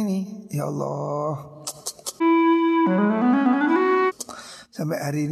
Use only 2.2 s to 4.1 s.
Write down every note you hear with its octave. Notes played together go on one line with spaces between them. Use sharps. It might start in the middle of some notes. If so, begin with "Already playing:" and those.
Already playing: E4
F#3
G#3
A3
B3
C#4
B3
C#4
D4
E4
F#4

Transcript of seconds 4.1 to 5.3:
sampai hari